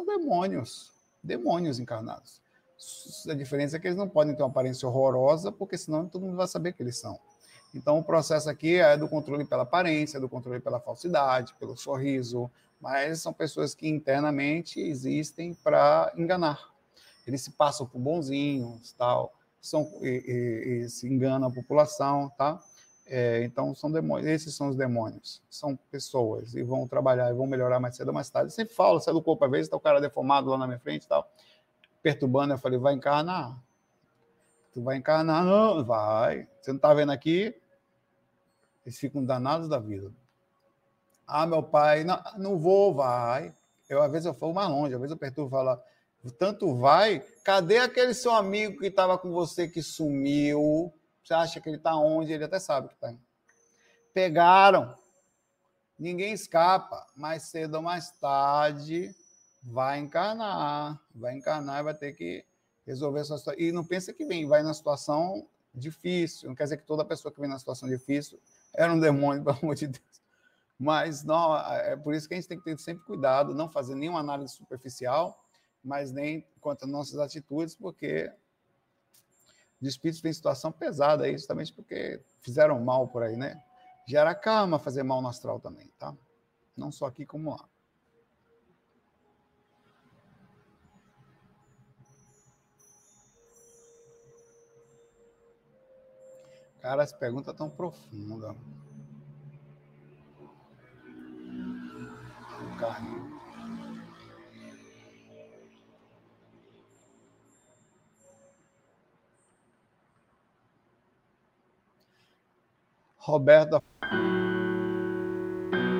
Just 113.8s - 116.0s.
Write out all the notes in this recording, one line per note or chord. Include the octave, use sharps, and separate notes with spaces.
G6
A2 F#3 F#6
B2 F#3 G6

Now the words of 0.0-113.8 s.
demônios, demônios encarnados. A diferença é que eles não podem ter uma aparência horrorosa, porque senão todo mundo vai saber que eles são. Então, o processo aqui é do controle pela aparência, do controle pela falsidade, pelo sorriso, mas são pessoas que internamente existem para enganar. Eles se passam por bonzinhos, tal, são, e, e, e se enganam a população, tá? É, então, são demônios, esses são os demônios, são pessoas, e vão trabalhar, e vão melhorar mais cedo ou mais tarde. Eu sempre falo, sai do corpo, às vezes está o cara deformado lá na minha frente tal, perturbando, eu falei, vai encarnar? Tu vai encarnar? Não, vai. Você não está vendo aqui? Eles ficam danados da vida. Ah, meu pai, não, não vou, vai. Eu, às vezes, eu falo mais longe, às vezes eu perturbo falo, tanto vai, cadê aquele seu amigo que estava com você que sumiu? Você acha que ele está onde? Ele até sabe que está. Pegaram. Ninguém escapa. Mais cedo ou mais tarde, vai encarnar. Vai encarnar e vai ter que resolver essa situação. E não pensa que vem, vai na situação difícil, não quer dizer que toda pessoa que vem na situação difícil era um demônio, pelo amor de Deus. Mas não, é por isso que a gente tem que ter sempre cuidado, não fazer nenhuma análise superficial, mas nem quanto às nossas atitudes, porque os espíritos têm situação pesada aí, justamente porque fizeram mal por aí, né? Gera karma fazer mal no astral também, tá? Não só aqui como lá. Cara, as perguntas tão profundas. Roberta